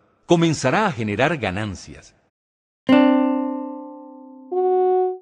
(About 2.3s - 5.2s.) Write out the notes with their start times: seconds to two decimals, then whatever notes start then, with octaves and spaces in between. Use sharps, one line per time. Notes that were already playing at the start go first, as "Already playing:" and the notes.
2.89 C4 D4
4.53 F#4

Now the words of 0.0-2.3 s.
comenzará a generar ganancias.